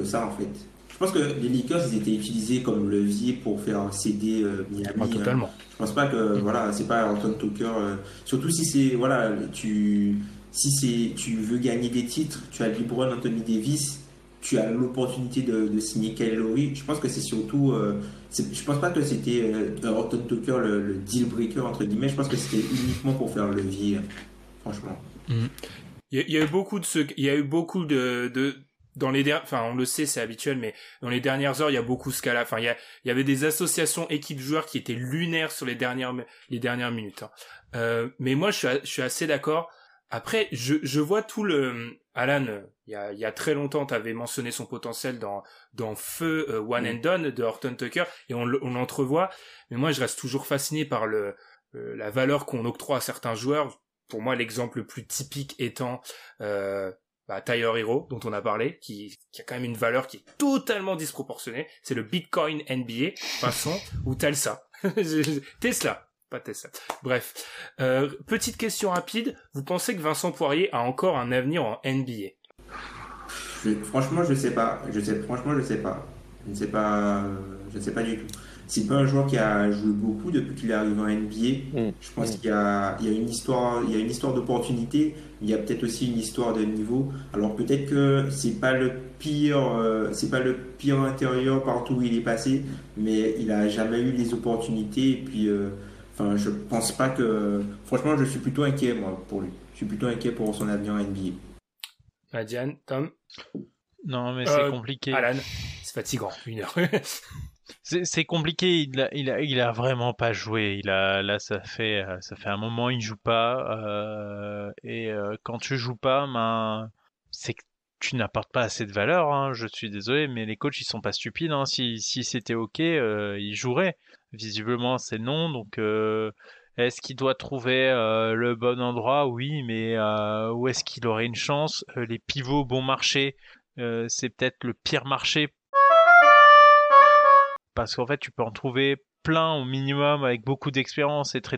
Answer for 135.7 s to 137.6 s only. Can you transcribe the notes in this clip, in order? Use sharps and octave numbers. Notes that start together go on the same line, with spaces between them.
C#5
E5
F5
D5
C#5
D5
C#5